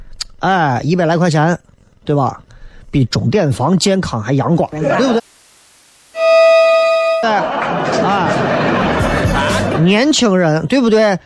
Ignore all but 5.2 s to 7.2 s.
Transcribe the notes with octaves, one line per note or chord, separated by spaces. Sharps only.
E5 D#6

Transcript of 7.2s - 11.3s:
啊，年轻人对不对？